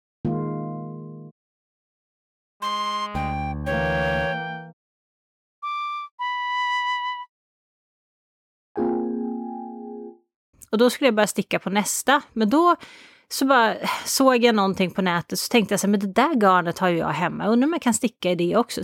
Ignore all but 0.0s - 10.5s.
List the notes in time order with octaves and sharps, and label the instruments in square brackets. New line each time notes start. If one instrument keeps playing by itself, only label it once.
[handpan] D#3 G#3 A#3 F4
[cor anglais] G#3 [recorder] C6
[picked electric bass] D2 [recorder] G5
[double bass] E3 A#3 [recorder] C#5 [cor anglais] G5
[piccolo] D6
B5
[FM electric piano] A#3 C4 F4 G#4 G5 G#5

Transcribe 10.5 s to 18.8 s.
och då skulle jag börja sticka på nästa. Men då så bara såg jag någonting på nätet så tänkte jag så här, men det där garnet har ju jag hemma, undrar om jag kan sticka i det också.